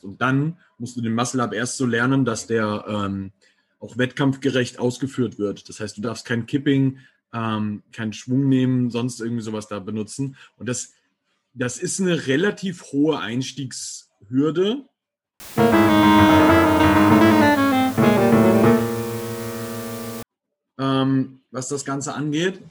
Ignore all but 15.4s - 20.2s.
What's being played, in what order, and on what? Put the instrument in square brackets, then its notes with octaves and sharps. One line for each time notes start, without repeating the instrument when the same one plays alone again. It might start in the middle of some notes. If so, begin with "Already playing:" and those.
[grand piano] A2 [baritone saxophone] A#3
[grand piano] G#2 [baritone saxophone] E4
[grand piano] G#2 [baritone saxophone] D#4
[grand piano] G#2
G2
F#2
F2
[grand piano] F#2 [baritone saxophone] E4
[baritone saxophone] D#4
[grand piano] G2 [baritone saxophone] D#4
[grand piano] G#2 [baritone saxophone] D#4
[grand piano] A2 [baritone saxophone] D#4
[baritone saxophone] E4
D#4
D4
C#4
C4
[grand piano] A2
[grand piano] A#2 [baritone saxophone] G#3
[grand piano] A#2 [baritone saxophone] G3
[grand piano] A2 [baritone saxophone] G3
[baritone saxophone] F#3
G3
[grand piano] A#2 [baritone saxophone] A3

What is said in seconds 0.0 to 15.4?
Und dann musst du den Muscle-Up erst so lernen, dass der ähm, auch wettkampfgerecht ausgeführt wird. Das heißt, du darfst kein Kipping, ähm, keinen Schwung nehmen, sonst irgendwie sowas da benutzen. Und das, das ist eine relativ hohe Einstiegshürde,